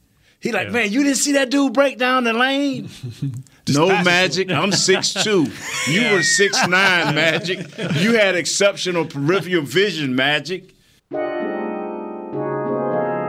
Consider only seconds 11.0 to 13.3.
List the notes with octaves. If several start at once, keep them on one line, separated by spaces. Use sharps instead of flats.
D4 F4 G4 A4 D#5 F#5
G3 A3 C4 D#4 G4 G#4
C#3 C#4 D#4 F#4 G#4
A#3 B3 C#4 D#4 G#4 C5
F3 A4 D#5 F5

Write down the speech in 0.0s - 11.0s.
He like, man, you didn't see that dude break down the lane? No it to Magic. I'm 6'2". You were 6'9", Magic. You had exceptional peripheral vision, Magic.